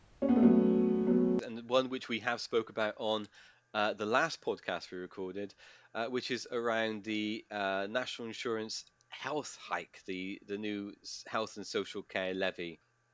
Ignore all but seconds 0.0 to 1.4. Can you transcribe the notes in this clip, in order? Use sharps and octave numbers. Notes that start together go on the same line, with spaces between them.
C#4
B3
A3
F#3 B3
F#3 B3